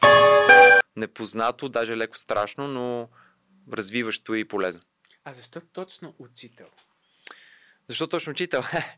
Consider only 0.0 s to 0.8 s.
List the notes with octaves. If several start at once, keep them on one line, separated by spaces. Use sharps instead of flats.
G#4 D5 C#6
B4 G5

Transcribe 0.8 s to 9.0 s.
непознато, даже леко страшно, но развиващо и полезно. А защо точно учител? Защо точно учител?